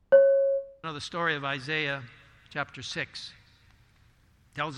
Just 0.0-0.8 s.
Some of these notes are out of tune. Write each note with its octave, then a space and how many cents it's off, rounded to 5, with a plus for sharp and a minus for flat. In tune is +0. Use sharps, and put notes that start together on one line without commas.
C#5 -20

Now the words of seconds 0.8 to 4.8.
know, the story of Isaiah chapter 6 tells